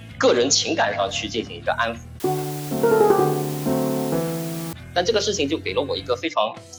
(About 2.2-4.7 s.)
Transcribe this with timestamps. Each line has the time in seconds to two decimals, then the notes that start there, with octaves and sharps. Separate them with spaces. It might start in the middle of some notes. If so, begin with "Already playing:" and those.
2.24 D3 F#4
2.71 F#3 A3 C4
2.83 A#4
2.91 A4
3.01 G#4
3.10 G4
3.18 D3 F#4
3.66 F#3 A3 C4
4.12 E3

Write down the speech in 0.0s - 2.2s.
个人情感上去进行一个安抚。